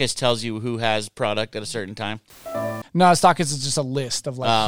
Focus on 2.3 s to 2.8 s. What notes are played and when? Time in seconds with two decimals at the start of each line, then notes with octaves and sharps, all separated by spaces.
2.46 E5
2.54 A2 D5